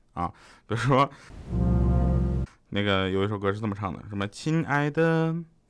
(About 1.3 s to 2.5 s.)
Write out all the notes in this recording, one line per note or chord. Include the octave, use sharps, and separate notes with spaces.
C2 A#2 F3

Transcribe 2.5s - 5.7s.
那个有一首歌是这么唱的：什么，亲爱的，